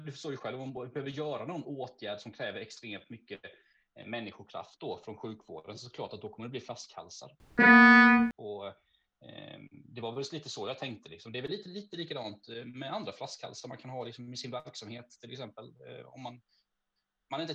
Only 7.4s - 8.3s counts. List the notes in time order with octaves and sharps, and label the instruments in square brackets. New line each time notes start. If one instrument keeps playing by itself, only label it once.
[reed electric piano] A#3 [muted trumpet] B3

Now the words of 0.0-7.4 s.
du förstår ju själv, om man behöver göra någon åtgärd som kräver extremt mycket människokraft då från sjukvården så klart att då kommer det bli flaskhalsar.